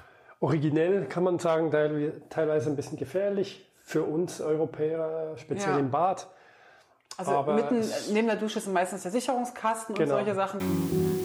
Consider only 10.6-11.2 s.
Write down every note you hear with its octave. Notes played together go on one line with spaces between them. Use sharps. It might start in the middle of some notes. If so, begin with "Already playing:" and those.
Already playing: F#2 F#4
E3
E2 G2 F#4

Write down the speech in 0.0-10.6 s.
originell, kann man sagen, teil- teilweise ein bisschen gefährlich für uns Europäer, speziell Ja. im Bad. Also Aber mitten neben der Dusche ist meistens der Sicherungskasten Genau, und solche Sachen.